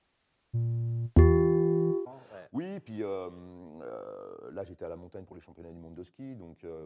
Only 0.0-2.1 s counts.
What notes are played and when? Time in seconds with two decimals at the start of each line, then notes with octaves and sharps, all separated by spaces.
0.53 A#2
1.16 E2 E3 F4 G4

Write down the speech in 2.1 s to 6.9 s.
ans, ouais. Oui, puis euh, euh, là j'étais à la montagne pour les championnats du monde de ski, donc euh,